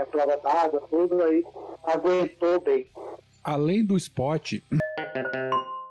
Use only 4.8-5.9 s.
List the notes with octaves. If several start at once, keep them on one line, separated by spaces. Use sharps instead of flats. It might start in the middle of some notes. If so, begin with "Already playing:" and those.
Already playing: D#5
D#3 C5
C3
C5
C3
C6